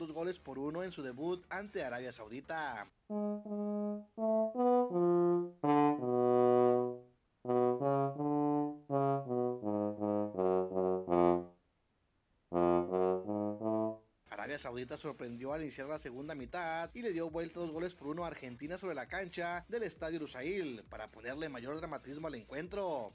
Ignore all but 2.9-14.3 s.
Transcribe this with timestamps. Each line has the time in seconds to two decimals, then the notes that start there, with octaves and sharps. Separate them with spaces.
3.10 G#3
3.45 G#3
4.18 A3
4.55 B3
4.91 F3
5.63 D3
6.00 B2
7.45 B2
7.80 C#3
8.17 D3
8.90 C#3
9.26 B2
9.62 G#2
9.98 G#2
10.34 F#2
10.71 F#2
11.07 F2
12.52 F2
12.88 F#2
13.24 G#2
13.60 A2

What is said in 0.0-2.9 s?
dos goles por uno en su debut ante Arabia Saudita.